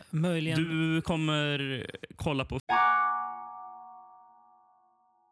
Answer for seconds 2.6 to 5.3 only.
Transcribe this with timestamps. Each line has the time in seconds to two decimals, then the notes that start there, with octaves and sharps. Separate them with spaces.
2.69 F#5 G#5 A#5 C#6 D6 F#6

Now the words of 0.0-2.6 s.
möjligen Du kommer kolla på